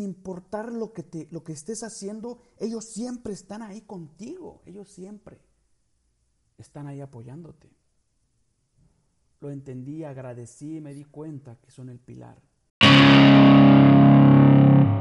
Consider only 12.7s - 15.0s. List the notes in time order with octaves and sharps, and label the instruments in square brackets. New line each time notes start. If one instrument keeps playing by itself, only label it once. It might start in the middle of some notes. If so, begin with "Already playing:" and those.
[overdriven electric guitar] G#2 C#3